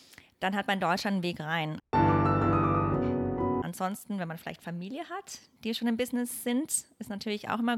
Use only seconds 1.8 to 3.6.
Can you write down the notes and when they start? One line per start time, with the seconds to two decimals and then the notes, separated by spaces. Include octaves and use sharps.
1.93 G1 G2 E3 A5
2.09 D6
2.25 E6
2.42 G1 G2 E3 E6
2.53 D#6
2.64 D6
2.74 D#6
2.90 F#1 F#2 C#3 F#3 B3
3.38 C#3 F#3 B3 B5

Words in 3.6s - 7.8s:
Ansonsten, wenn man vielleicht Familie hat, die schon im Business sind, ist natürlich auch immer